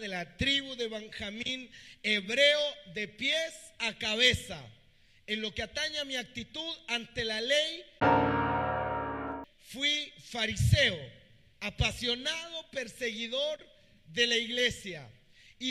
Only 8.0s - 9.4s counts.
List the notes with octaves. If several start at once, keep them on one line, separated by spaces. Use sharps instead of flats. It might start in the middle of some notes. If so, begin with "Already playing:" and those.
A1 D2 A#4 C5 A5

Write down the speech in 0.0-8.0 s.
de la tribu de Benjamín, hebreo de pies a cabeza. En lo que atañe a mi actitud ante la ley,